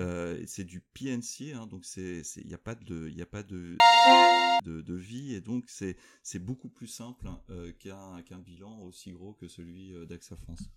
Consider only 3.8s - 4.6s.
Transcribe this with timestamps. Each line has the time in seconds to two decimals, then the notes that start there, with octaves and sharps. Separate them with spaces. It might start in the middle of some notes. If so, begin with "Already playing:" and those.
Already playing: F5 A#5
4.05 C4 F4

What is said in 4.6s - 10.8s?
de, de, vie et donc c'est c'est beaucoup plus simple qu'un qu'un bilan aussi gros que celui d'AXA France.